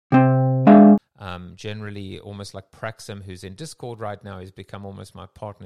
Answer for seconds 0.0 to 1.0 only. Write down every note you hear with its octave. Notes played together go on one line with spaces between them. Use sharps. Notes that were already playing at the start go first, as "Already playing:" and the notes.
C3 C4
G#3 D4 E5 F5